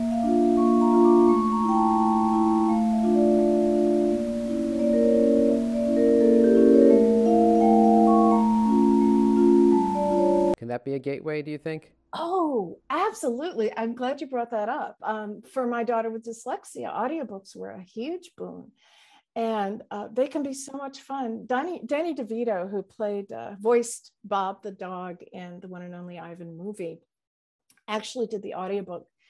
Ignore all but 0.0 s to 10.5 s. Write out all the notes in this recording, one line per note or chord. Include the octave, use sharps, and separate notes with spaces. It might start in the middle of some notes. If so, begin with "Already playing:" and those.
Already playing: A#3 E5
F5
D4 F4
A#3 C#6
A#5
D4 F4
D6
A3 C#6
C#6
A#5
E4 G5
A5
A3
E4
A3 F5
E5
D4 F4
D5
A3
D4 F4
A#3
C#4 E4
C#5
A#3 D5
A#4
C#5
C#4 E4
D5
A#3 E5
D5
C#4 E4
A#4
A#3 A4
G4
C#4 E4
A#4
C#5
A#4
A3 E5
E4 F5
F5
A3 G5
F5
E4
C#6
A3 A#5
C#4 F4
A3
C#4 F4
G3 A5
D5
D4 F4
C#5
D5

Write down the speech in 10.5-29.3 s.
Can that be a gateway do you think? Oh, absolutely. I'm glad you brought that up. Um, for my daughter with dyslexia, audiobooks were a huge boon and uh, they can be so much fun. Danny, Danny DeVito, who played, uh, voiced Bob the dog in the one and only Ivan movie, actually did the audiobook